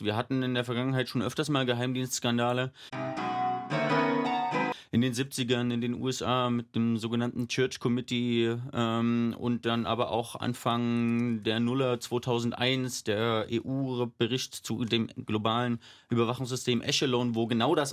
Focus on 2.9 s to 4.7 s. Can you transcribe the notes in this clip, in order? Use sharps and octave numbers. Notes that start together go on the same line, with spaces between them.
G#2 C3
F#2 B2 G#3 F#4
D3 D#3 A#3 C5 C#5 E5
D#3 B3 C#4 A#4 C#5
F#5 A5 A#5
D#3 F#3 G#3 C4 B4